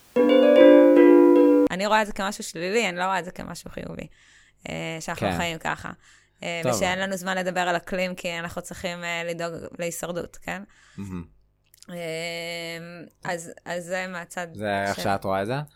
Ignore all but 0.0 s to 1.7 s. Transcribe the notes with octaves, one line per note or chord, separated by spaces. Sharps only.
B3 D4 G#4 B4
C5
D5
D4 F4 G#4 C5
D4 F4 G#4 B4
D4 G#4 B4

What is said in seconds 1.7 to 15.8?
אני רואה את זה כמשהו שלילי, אני לא רואה את זה כמשהו חיובי, שאנחנו כן. חיים ככה. טוב. ושאין לנו זמן לדבר על אקלים, כי אנחנו צריכים לדאוג להישרדות, כן? אה, אז, אז זה מהצד זה איך שאת רואה את זה.